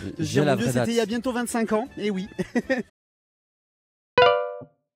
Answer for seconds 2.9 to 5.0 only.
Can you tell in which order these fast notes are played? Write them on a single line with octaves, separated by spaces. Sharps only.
B4 F5 D5